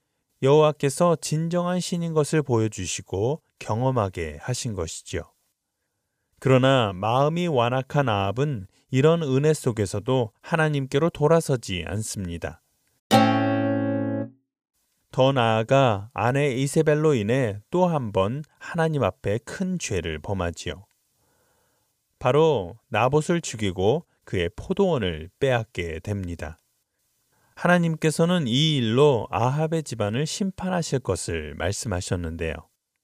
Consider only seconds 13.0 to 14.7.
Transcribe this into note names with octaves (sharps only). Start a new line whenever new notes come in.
A2 C4 C#4